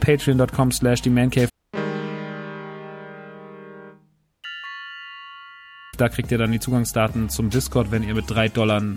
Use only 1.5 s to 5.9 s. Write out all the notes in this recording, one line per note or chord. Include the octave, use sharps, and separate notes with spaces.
D#3 G3 G#3
F6 A6 B6 F7 F#7
C#6 A6 B6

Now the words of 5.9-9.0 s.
Da kriegt ihr dann die Zugangsdaten zum Discord, wenn ihr mit drei Dollar